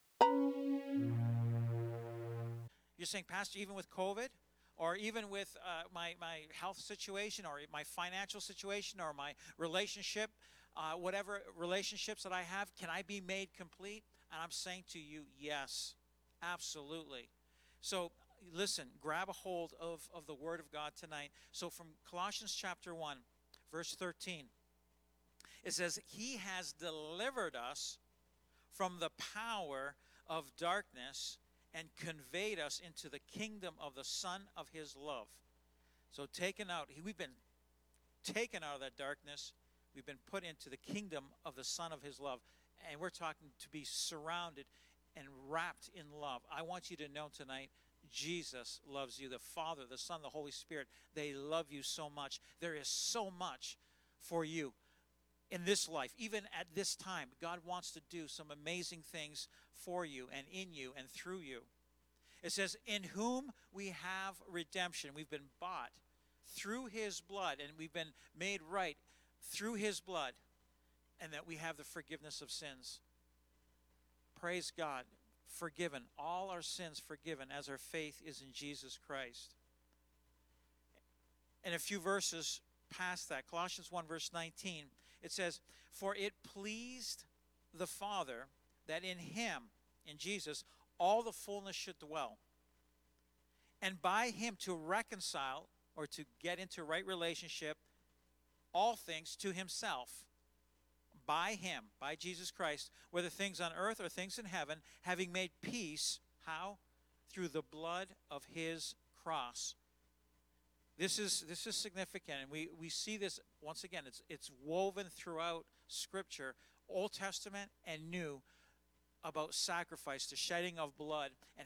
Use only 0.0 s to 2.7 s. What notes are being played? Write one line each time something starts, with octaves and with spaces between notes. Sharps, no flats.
C#4 B4 A#5
A#2